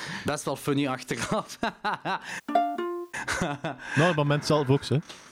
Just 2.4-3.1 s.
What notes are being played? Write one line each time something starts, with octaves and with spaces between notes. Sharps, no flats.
D4
F5
F4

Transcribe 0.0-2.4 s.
best wel funny achteraf.